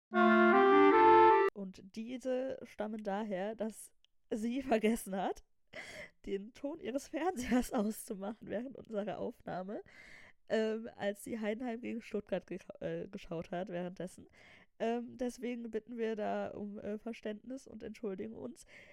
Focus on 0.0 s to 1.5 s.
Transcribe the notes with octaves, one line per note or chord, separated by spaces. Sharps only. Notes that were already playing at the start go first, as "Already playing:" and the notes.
A3 F4
C4 G4
D4
F4 A4
G4